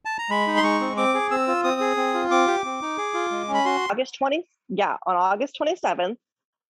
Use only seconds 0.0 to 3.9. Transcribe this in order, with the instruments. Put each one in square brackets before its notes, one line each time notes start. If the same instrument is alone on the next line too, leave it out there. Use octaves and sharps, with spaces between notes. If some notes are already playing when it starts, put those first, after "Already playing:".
[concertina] A5
A#5
G#3 B5
D#4
C6
G#3 C#6
C4
C4 D6
G#4
C4 E6
F4
C4 D#6
G#4
C4
F4
C4 D6
G4
C4
D#4
G#4
F4
G#3
C#4
B5
F#4 C6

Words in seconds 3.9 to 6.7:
August 20, yeah, on August 27th,